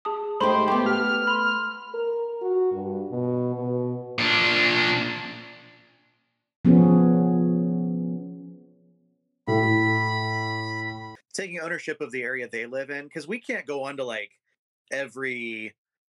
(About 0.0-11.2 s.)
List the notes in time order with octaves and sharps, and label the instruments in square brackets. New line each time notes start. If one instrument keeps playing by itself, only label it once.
[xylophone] G#4 A5 D#6
[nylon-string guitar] A3 D#4 G4 [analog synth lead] C5 [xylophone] B5 C6
[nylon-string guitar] A3 B3 [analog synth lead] G4
[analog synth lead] F6
[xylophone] B5 C6
[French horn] A#4
F#4
G2
B2
B2
[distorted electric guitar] A#2 D4
[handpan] F3 B3 C#4 G#4
[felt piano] A2 [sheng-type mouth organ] B5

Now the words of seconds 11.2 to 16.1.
taking ownership of the area they live in because we can't go on to like every